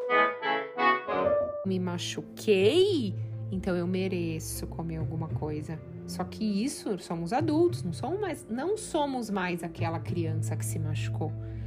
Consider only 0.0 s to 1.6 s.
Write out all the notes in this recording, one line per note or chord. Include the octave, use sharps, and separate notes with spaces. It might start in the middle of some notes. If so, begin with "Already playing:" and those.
Already playing: B4
A2 E3 G#3 B3
C#3 E3 A3 E4 A4
C#3 E3 B3 F#4
F#2 D3 G#3 C#5
D5
D5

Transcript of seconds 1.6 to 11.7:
me machuquei, então eu mereço comer alguma coisa. Só que isso somos adultos, não somos mais, não somos mais aquela criança que se machucou.